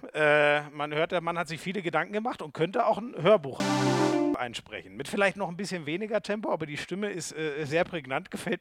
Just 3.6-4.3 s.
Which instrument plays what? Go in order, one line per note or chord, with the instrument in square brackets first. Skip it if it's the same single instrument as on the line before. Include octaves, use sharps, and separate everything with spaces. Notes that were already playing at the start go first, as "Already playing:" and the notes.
Already playing: [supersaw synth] C3 G3 D4
[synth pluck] F4
D#4
D4 F4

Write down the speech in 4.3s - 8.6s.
einsprechen. Mit vielleicht noch ein bisschen weniger Tempo, aber die Stimme ist äh, sehr prägnant, gefällt